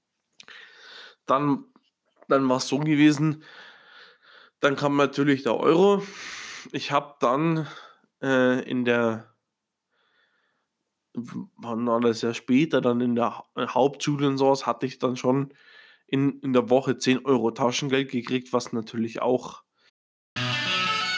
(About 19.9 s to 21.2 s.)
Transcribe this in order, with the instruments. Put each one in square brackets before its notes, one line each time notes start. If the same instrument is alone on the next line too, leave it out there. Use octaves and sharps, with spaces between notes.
[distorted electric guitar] B2
D4
F#3
A4
F#5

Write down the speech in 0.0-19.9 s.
Dann, dann war es so gewesen, dann kam natürlich der Euro. Ich habe dann äh, in der, wann war das ja später, dann in der Hauptschule und sowas, hatte ich dann schon in, in der Woche 10 Euro Taschengeld gekriegt, was natürlich auch,